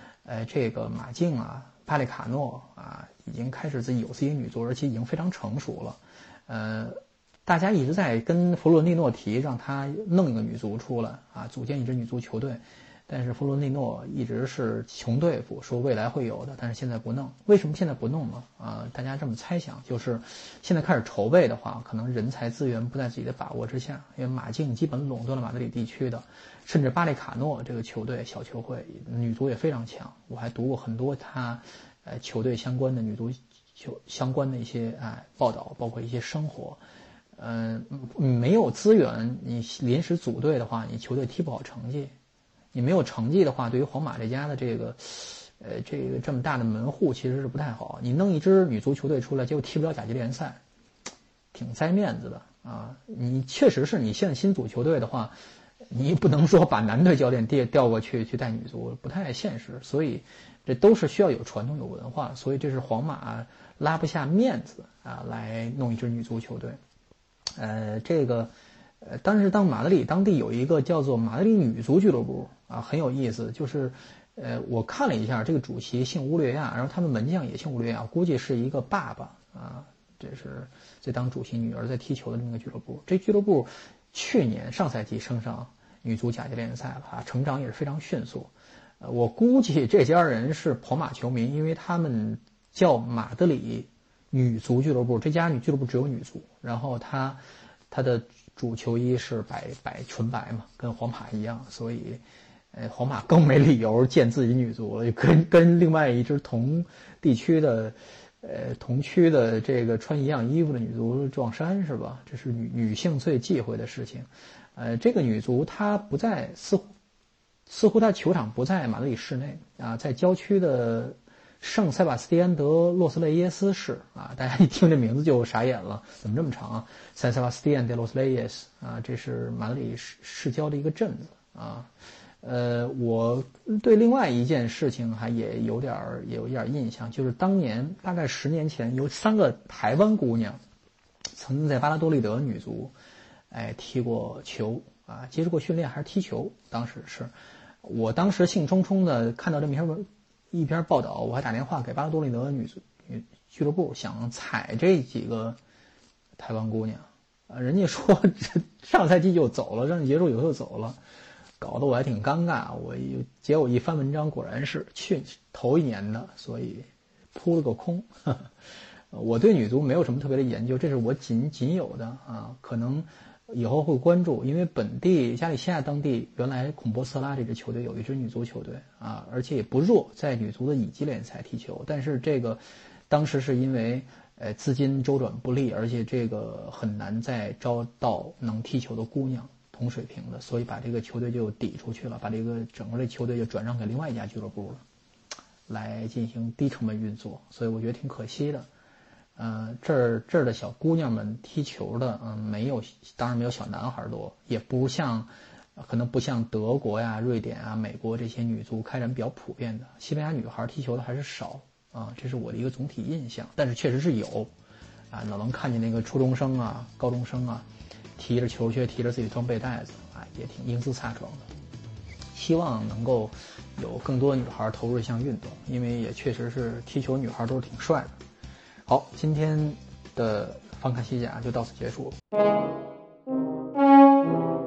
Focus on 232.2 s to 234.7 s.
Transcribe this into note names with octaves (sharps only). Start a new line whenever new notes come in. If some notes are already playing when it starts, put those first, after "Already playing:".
D#2 C#3 E3 G#3
E2 C3 D#3 C4
C#4
E2 C3 E3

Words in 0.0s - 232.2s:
呃，这个马竞啊、帕列卡诺啊，已经开始自己有自己女足，而且已经非常成熟了。呃，大家一直在跟弗洛尼诺提，让他弄一个女足出来啊，组建一支女足球队。但是弗洛内诺一直是穷对付，说未来会有的，但是现在不弄。为什么现在不弄呢？啊，大家这么猜想，就是现在开始筹备的话，可能人才资源不在自己的把握之下。因为马竞基本垄断了马德里地区的，甚至巴列卡诺这个球队小球会女足也非常强。我还读过很多他，呃，球队相关的女足球相关的一些哎报道，包括一些生活。嗯，没有资源，你临时组队的话，你球队踢不好成绩。你没有成绩的话，对于皇马这家的这个，呃，这个这么大的门户其实是不太好。你弄一支女足球队出来，结果踢不了甲级联赛，挺栽面子的啊！你确实是你现在新组球队的话，你不能说把男队教练调调过去去带女足，不太现实。所以这都是需要有传统、有文化。所以这是皇马拉不下面子啊，来弄一支女足球队。呃，这个。呃，但是当马德里当地有一个叫做马德里女足俱乐部啊，很有意思。就是，呃，我看了一下，这个主席姓乌略亚，然后他们门将也姓乌略亚，估计是一个爸爸啊，这是在当主席，女儿在踢球的这么一个俱乐部。这俱乐部去年上赛季升上女足甲级联赛了啊，成长也是非常迅速。呃，我估计这家人是跑马球迷，因为他们叫马德里女足俱乐部，这家女俱乐部只有女足，然后他他的。主球衣是白白纯白嘛，跟皇马一样，所以，呃，皇马更没理由建自己女足了，跟 跟另外一支同地区的呃，同区的这个穿一样衣服的女足撞衫是吧？这是女女性最忌讳的事情。呃，这个女足她不在，似乎似乎她球场不在马德里市内啊，在郊区的圣塞巴斯蒂安德洛斯雷耶斯市啊。大家一听这名字就傻眼了，怎么这么长啊？塞塞巴斯蒂安德洛斯雷耶斯啊，这是马里市市郊的一个镇子啊。呃，我对另外一件事情还也有点儿有一点印象，就是当年大概十年前，有三个台湾姑娘曾经在巴拉多利德女足，哎，踢过球啊，接受过训练，还是踢球。当时是我当时兴冲冲的看到这篇文一篇报道，我还打电话给巴拉多利德女足女俱乐部，想踩这几个台湾姑娘啊，人家说上赛季就走了，让你结束以后就走了。搞得我还挺尴尬，我一结果一翻文章，果然是去头一年的，所以扑了个空。我对女足没有什么特别的研究，这是我仅仅有的啊，可能以后会关注，因为本地加利西亚当地原来孔波斯拉这支球队有一支女足球队啊，而且也不弱，在女足的乙级联赛踢球，但是这个当时是因为呃资金周转不利，而且这个很难再招到能踢球的姑娘。同水平的，所以把这个球队就抵出去了，把这个整个这球队就转让给另外一家俱乐部了，来进行低成本运作。所以我觉得挺可惜的。呃，这儿这儿的小姑娘们踢球的，嗯，没有，当然没有小男孩多，也不像，可能不像德国呀、瑞典啊、美国这些女足开展比较普遍的。西班牙女孩踢球的还是少啊，这是我的一个总体印象。但是确实是有，啊，老能看见那个初中生啊、高中生啊。提着球靴，提着自己装备袋子，啊，也挺英姿飒爽的。希望能够有更多女孩投入这项运动，因为也确实是踢球女孩都是挺帅的。好，今天的翻看西甲就到此结束。